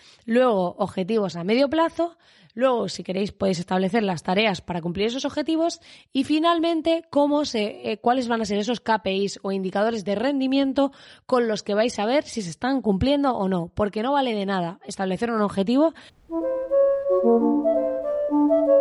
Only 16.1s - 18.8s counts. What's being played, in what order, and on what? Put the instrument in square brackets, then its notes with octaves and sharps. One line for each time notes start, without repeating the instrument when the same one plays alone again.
[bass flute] E4
C5
C#5
F#4
A#3
D4
E5
C5
D5
D4
E5
C#5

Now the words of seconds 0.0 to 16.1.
luego objetivos a medio plazo, Luego, si queréis, podéis establecer las tareas para cumplir esos objetivos y finalmente, eh, cuáles van a ser esos KPIs o indicadores de rendimiento con los que vais a ver si se están cumpliendo o no. Porque no vale de nada establecer un objetivo